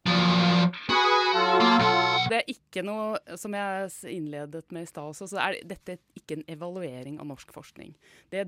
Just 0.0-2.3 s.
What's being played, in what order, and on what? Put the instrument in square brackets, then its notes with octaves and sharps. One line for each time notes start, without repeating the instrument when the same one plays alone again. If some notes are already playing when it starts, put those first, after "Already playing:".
[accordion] A#2 [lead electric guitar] F3 F#3
[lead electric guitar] F#4 [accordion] G#4 B4 D#6
[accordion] F#3 F4 A4
[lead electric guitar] A#3
B1 F#5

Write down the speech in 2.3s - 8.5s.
det er ikke noe Som jeg innledet med i stad også, så er dette ikke en evaluering av norsk forskning. Det